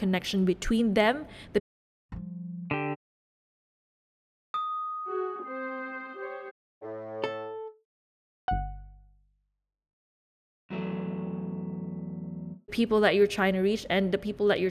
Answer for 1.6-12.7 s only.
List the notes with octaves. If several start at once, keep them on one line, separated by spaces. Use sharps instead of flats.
F3 G3
D3 G4
D#6
F#4 G#4
C4 C5
G4 C5 C#5
A2
A4
G1 F#5
E2 F#3 A3